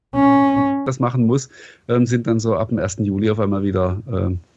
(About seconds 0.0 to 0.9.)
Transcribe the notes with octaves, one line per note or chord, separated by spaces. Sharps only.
C#4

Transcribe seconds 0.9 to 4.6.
was machen muss, ähm, sind dann so ab dem 1. Juli auf einmal wieder äh,